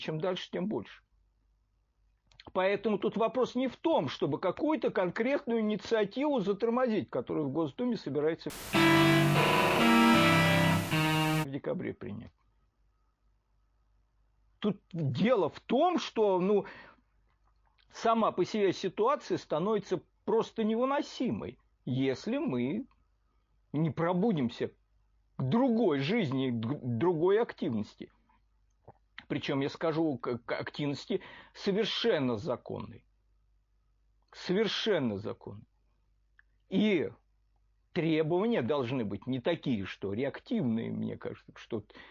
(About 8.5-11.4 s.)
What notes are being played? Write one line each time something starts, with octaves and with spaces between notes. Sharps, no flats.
D3 G3 E4
A2 D#3 F#3 F4 B4
G3 A#3 E4
G2 E3 D4
D#3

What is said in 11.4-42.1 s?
в декабре принять. Тут дело в том, что ну, сама по себе ситуация становится просто невыносимой, если мы не пробудимся к другой жизни, к другой активности. Причем я скажу, к активности совершенно законной. Совершенно законной. И требования должны быть не такие, что реактивные, мне кажется, что